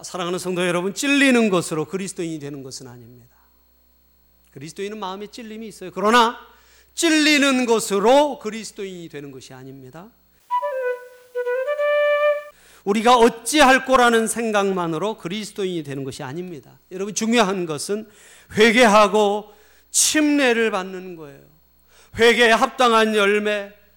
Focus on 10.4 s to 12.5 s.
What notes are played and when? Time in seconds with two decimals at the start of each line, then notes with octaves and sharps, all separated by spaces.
10.51 B5
10.62 D5
10.72 C5
10.82 B4
11.35 B4
11.45 B4
11.55 C5
11.66 D5
11.77 D5